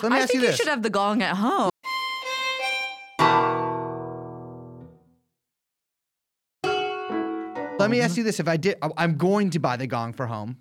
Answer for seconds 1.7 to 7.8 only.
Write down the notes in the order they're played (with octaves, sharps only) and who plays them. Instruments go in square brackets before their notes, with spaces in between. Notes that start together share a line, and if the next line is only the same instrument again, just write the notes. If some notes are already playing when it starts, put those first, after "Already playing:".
[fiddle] C6
C5
G5
[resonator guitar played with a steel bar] E2 B2 G4 A#4 B4 A5
[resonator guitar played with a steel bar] F#4 [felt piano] G#4 F6
[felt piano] A3 E4
D4 B4 A#5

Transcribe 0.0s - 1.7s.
Let me I ask think you this. should have the gong at home.